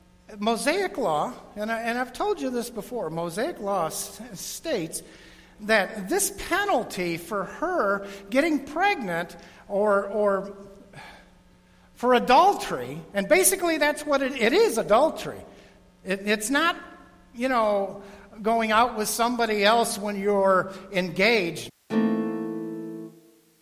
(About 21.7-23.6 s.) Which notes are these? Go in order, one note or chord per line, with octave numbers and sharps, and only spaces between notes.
E3 A3 A#3 C4 D#4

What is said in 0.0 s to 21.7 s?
Mosaic law, and, I, I've told you this before, Mosaic law states that this penalty for her getting pregnant or, or for adultery, and basically that's what it, it is adultery. It, it's not, you know, going out with somebody else when you're engaged.